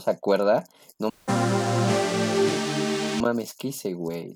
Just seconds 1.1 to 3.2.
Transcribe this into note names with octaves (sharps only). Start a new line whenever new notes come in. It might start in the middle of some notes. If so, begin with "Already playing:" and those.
A#2 G3 C4 F4
A2 F3 A3 D4 G4
D3 A3 D#4 G4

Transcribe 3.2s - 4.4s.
mames, ¿qué hice, güey?